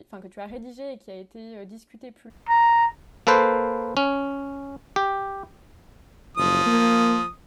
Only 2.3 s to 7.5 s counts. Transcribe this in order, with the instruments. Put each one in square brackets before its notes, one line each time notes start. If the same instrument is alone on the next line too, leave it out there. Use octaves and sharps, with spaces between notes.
[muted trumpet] A#5
[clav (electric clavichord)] A#3 A4 B4 C5
C#4
G4
[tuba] F#1 [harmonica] F3 D#6
[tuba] A#3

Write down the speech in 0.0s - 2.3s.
enfin que tu as rédigé et qui a été discuté plus